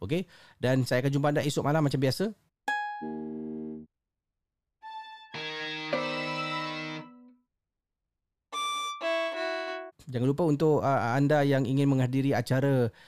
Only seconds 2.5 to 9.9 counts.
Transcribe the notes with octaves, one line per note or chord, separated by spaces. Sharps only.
G#5
D#2
A5
D#3 A#4 G#6
B3 C5 D5 B5 E6
D6
E4 C#6
E4 F#4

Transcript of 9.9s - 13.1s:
Jangan lupa untuk uh, anda yang ingin menghadiri acara